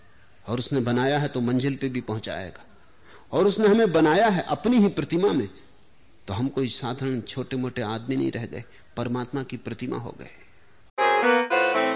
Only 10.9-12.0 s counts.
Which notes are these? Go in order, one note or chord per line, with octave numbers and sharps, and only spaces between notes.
F#2 C4 G#4
A#3 B3
A2 F4 B4 C5 F#5
A2 E3 A3 C4